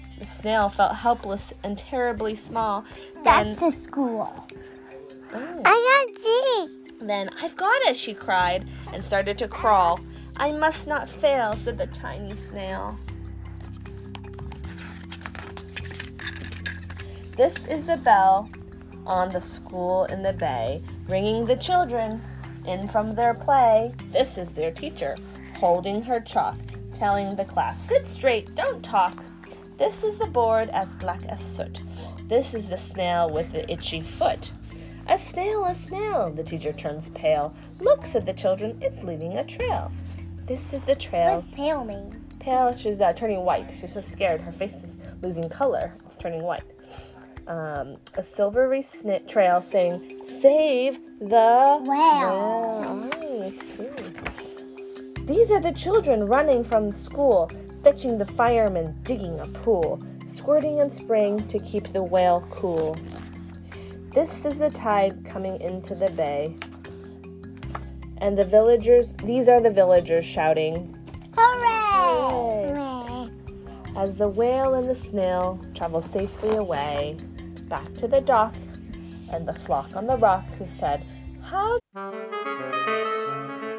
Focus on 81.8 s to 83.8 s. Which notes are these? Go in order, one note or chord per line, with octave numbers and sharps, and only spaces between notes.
G3
A3
G#4
C#4
C3
D#5
A3
A4
C#3
C#4
A3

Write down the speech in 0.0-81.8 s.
The snail felt helpless and terribly small. That's Then, the school. Oh. I can't see. then, I've got it, she cried, and started to crawl. I must not fail, said the tiny snail. This is the bell on the school in the bay, ringing the children in from their play. This is their teacher, holding her chalk, telling the class, Sit straight, don't talk. This is the board as black as soot. This is the snail with the itchy foot. A snail, a snail. The teacher turns pale. Look, said the children, it's leaving a trail. This is the trail. What's pale mean? Pale, she's uh, turning white. She's so scared. Her face is losing color. It's turning white. Um, a silvery snit trail saying, Save the Whale. whale." These are the children running from school, fetching the firemen, digging a pool, squirting and spraying to keep the whale cool. This is the tide coming into the bay. And the villagers, these are the villagers shouting, Hooray! As the whale and the snail travel safely away, back to the dock, and the flock on the rock who said, How